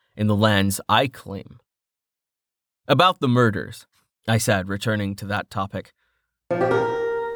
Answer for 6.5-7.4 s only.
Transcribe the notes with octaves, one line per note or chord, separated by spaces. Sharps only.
F3
G4
A#4